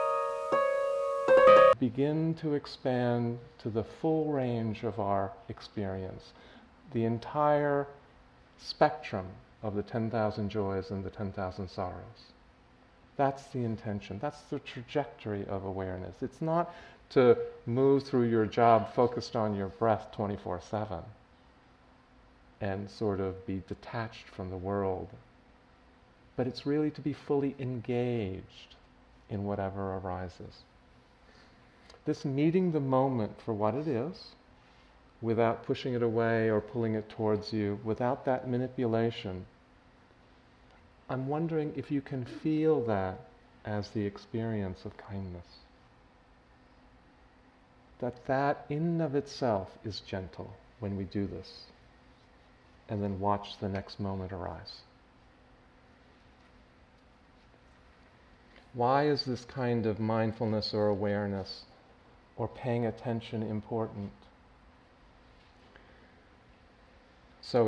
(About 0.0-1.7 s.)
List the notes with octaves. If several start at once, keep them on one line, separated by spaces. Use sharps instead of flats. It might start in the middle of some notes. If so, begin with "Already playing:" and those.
Already playing: A#4 C#5 D#5
C#5
C5
C#5
D#5
C#5